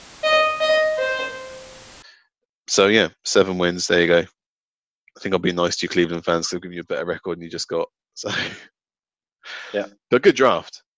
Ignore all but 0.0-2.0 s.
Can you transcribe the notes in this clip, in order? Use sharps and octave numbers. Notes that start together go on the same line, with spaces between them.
D#5
D#5
C5